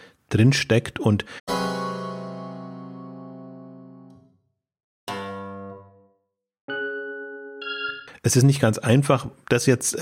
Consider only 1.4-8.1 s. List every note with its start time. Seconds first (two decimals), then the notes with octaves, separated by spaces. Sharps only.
1.48 C3 F#3 G#3 C#4 G#4 B4
5.08 G2
6.68 C#4 G#4 F#6
7.62 F6 G#6